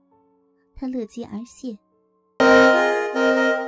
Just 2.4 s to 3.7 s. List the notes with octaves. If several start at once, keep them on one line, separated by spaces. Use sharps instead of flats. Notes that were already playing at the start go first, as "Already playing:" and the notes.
Already playing: C4 A#4 D#5
F4 G#4
C4 A#4 D#5
A#4 D#5